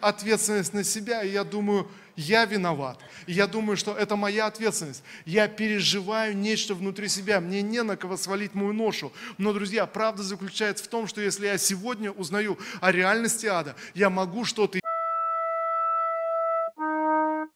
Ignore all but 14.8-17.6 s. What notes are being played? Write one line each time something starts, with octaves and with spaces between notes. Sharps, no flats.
E5
D#4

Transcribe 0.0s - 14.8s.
ответственность на себя, и я думаю, я виноват. Я думаю, что это моя ответственность. Я переживаю нечто внутри себя. Мне не на кого свалить мою ношу. Но, друзья, правда заключается в том, что если я сегодня узнаю о реальности ада, я могу что-то